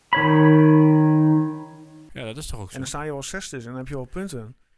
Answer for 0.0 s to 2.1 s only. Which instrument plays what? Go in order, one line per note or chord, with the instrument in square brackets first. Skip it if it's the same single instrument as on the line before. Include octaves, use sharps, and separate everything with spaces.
[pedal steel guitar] D#3 C#5 B5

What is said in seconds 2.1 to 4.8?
ja, dat is toch ook En zo. dan sta je al zesde en dan heb je wel punten.